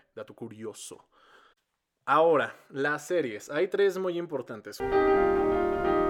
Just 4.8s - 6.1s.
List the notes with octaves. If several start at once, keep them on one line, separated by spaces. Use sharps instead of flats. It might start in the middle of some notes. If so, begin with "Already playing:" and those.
Already playing: C3 G4 A#4
C#4 D#4 G4
G4
G3 F4
A#2 D#4 G4
F4
A#2
F4
F3
D#4 G4